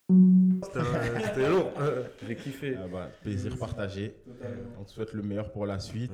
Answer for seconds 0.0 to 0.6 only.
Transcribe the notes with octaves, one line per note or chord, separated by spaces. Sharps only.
F#3